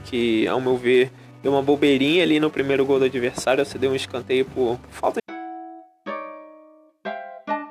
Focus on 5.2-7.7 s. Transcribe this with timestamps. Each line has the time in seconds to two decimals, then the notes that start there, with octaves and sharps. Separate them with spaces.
5.28 E4 F#5
6.06 D#4 C#5 D5
7.05 C5 E5 F5 G5
7.47 D4 D#5 A5